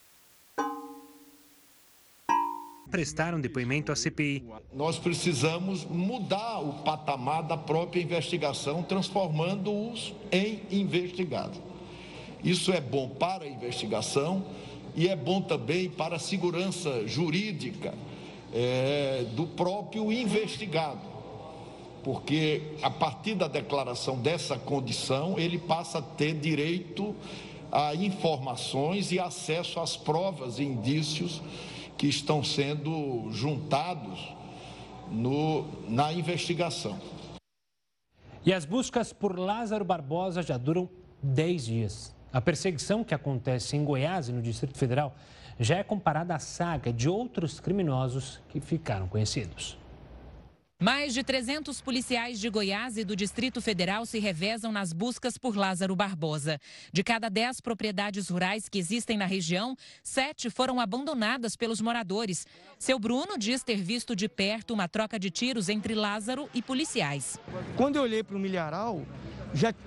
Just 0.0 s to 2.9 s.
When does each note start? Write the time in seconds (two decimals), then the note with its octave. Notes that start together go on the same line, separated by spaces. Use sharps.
0.58 C#4 D4 A#4 G#5 C6 D#6
2.29 D4 F4 A5 A#5 C6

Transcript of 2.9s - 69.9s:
prestaram depoimento à CPI. Nós precisamos mudar o patamar da própria investigação, transformando-os em investigados. Isso é bom para a investigação e é bom também para a segurança jurídica é, do próprio investigado porque a partir da declaração dessa condição, ele passa a ter direito a informações e acesso às provas e indícios que estão sendo juntados no, na investigação. E as buscas por Lázaro Barbosa já duram 10 dias. A perseguição que acontece em Goiás e no Distrito Federal já é comparada à saga de outros criminosos que ficaram conhecidos. Mais de 300 policiais de Goiás e do Distrito Federal se revezam nas buscas por Lázaro Barbosa. De cada 10 propriedades rurais que existem na região, sete foram abandonadas pelos moradores. Seu Bruno diz ter visto de perto uma troca de tiros entre Lázaro e policiais. Quando eu olhei para o milharal, já,